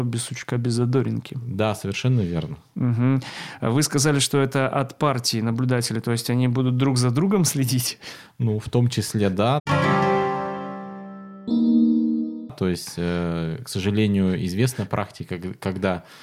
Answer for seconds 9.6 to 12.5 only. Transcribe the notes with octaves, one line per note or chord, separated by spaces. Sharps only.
F3 C#4 A#4 D5 E6 A6
G3 E4
C5
A#3 B3 D#4